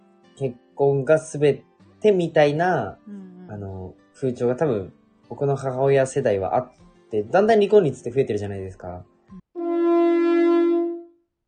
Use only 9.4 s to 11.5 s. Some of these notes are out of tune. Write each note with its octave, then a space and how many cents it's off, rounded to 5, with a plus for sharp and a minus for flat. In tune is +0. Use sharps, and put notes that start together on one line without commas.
D4 +0 F4 -45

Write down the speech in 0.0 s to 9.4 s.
結婚がすべてみたいな、うん、うん。あの、風潮が多分、僕の母親世代はあって、だんだん離婚率って増えてるじゃないですか。